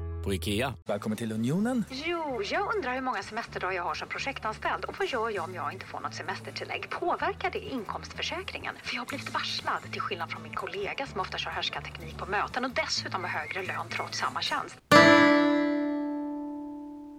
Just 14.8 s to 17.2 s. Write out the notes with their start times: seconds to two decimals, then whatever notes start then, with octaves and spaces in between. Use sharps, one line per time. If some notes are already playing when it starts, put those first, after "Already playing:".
14.91 D4 E4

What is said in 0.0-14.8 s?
på IKEA. Välkommen till Unionen. Jo, jag undrar hur många semesterdagar jag har som projektanställd och vad gör jag om jag inte får något semestertillägg? Påverkar det inkomstförsäkringen? För jag har blivit varslad, till skillnad från min kollega som ofta kör härskarteknik på möten och dessutom har högre lön trots samma tjänst.